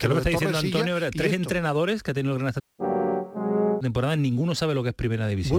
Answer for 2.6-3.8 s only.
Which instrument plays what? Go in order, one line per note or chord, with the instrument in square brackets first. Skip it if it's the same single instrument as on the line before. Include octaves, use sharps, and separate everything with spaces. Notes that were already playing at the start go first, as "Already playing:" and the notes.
[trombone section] D2 G2 F#3 A#3 G4
C3 F#3 G#3